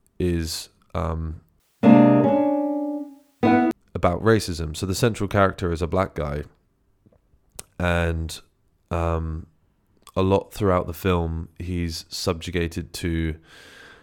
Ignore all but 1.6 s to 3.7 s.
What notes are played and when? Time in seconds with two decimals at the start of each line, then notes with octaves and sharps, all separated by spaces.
1.83 C3 G#3 A#3 D4
2.24 C#4 D4
3.43 B3 E4 F#5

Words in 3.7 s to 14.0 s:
about racism. So the central character is a black guy, and um, a lot throughout the film, he's subjugated to,